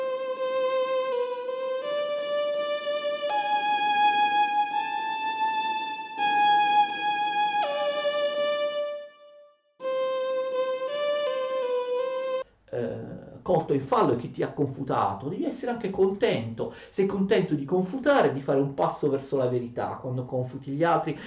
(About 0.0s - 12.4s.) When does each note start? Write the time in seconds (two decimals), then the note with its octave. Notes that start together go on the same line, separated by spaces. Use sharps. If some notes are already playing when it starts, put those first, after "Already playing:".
Already playing: C5
0.39 C5
1.12 B4
1.48 C5
1.85 D5
2.21 D5
2.56 D5
3.29 G#5
4.74 A5
6.19 G#5
6.92 G#5
7.64 D5
8.37 D5
9.82 C5
10.54 C5
10.90 D5
11.27 C5
11.63 B4
11.99 C5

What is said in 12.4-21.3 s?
eh, colto in fallo e che ti ha confutato, devi essere anche contento. Sei contento di confutare, di fare un passo verso la verità quando confuti gli altri,